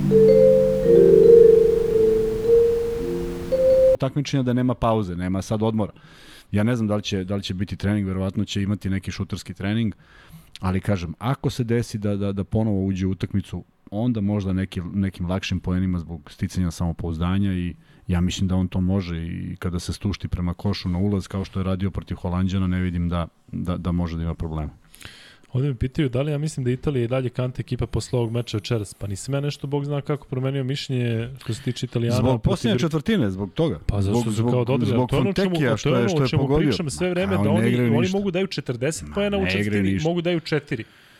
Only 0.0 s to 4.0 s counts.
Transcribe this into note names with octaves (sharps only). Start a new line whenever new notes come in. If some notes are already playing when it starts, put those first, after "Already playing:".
Already playing: D3 G3 C4 E4
A4
C5
F3 C4 F4 A#4
G4
A4
A#4
A4
A#2 A3 E4 A4
A#4
F3 C4 F4
C5
C5